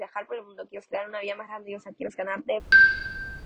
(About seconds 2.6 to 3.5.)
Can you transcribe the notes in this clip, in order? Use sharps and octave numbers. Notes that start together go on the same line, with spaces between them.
G6